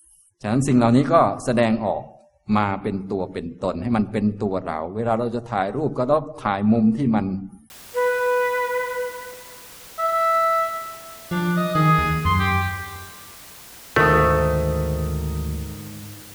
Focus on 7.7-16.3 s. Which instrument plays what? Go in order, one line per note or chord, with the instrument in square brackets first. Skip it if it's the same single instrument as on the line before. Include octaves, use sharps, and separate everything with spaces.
[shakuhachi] B4
[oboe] E5
[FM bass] F3 [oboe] D4
[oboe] D#5
[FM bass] D#3 [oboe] G#4
[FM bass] D#2
[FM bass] F#2 [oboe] C6
[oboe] G4
[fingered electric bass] D2 D#3 [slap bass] G#2 [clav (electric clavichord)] A3 [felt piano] A#4 D#6